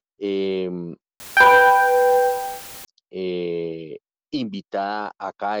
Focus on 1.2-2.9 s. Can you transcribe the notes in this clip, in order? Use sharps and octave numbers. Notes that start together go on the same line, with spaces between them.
B4 G5